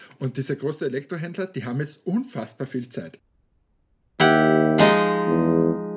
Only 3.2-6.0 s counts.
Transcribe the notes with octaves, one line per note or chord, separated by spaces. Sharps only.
D#2 E4 G4 F#5
F3 G#3 D#4
E2